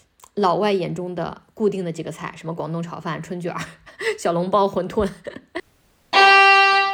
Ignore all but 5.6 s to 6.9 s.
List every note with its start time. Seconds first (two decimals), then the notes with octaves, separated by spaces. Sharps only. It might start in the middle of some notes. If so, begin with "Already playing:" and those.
6.13 G4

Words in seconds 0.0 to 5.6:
老外眼中的固定的几个菜，什么广东炒饭、春卷、小笼包、馄饨，